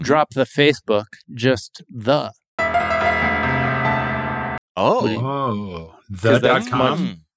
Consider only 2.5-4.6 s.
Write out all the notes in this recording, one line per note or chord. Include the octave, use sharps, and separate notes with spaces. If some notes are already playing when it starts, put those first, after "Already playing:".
E1 E5
F5
E1
E5
E1
F5
D2
C3
E1
D2 A5
E1
E1